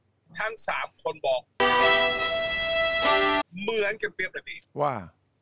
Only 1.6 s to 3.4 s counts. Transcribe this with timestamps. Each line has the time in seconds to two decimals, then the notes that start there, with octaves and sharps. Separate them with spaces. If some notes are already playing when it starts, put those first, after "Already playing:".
Already playing: B3 E4 G4
1.78 E5
2.19 E5
3.03 D4 G4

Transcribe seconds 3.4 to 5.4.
เหมือนกันเปรียบเลยพี่ว่า